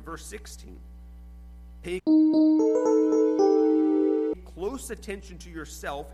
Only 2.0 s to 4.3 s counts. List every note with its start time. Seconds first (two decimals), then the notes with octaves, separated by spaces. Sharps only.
2.07 D#4
2.34 D#4
2.59 A4
2.75 B4
2.85 A4
3.12 A4
3.39 G4